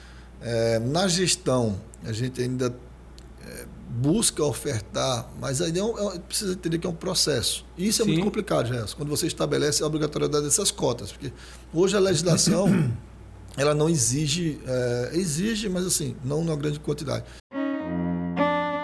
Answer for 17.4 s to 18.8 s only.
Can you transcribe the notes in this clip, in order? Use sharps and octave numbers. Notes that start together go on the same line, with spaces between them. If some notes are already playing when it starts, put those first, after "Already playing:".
C#4 D#4
F2
D4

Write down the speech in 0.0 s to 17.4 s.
É, na gestão, a gente ainda é, busca ofertar, mas aí é, precisa entender que é um processo. Isso é Sim. muito complicado, Gerson, quando você estabelece a obrigatoriedade dessas cotas. Porque hoje a legislação ela não exige, é, exige, mas assim, não na grande quantidade.